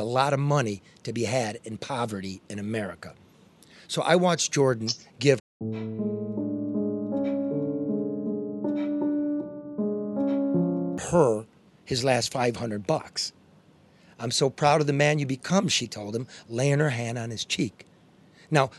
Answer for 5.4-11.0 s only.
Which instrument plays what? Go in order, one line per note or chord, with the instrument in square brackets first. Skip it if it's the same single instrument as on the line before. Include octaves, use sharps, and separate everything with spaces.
[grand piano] A2
G#3
D4
G#3
C#4
D3
G#3
G#3
D4
D4
D4
G#3
C#4
F3